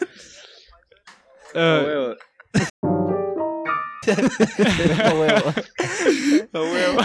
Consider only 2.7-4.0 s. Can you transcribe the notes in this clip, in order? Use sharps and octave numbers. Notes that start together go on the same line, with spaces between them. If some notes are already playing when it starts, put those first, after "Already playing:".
G2 D#3 F3 F#3
G4 G#4 D5
E4 D#5 A#5
D6 D#6 F6 A6 A#6 C#7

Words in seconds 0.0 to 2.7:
A Eh, huevos.